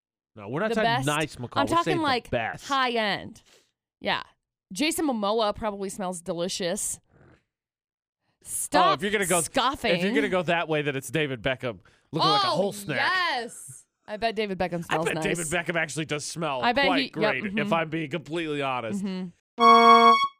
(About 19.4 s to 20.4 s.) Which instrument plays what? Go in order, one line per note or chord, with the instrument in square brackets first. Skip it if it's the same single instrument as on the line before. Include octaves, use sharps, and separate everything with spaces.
[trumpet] A#3 [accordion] C#6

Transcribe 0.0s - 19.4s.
No, we're not the talking best. nice, McCall. I'm We're talking like best. high end. Yeah. Jason Momoa probably smells delicious. Stop oh, if you're gonna go, scoffing. if you're gonna go that way, then it's David Beckham looking oh, like a whole snack. Yes. I bet David Beckham smells I bet nice. David Beckham actually does smell I bet quite he- yep, great. mhm. If I'm being completely honest, Mhm.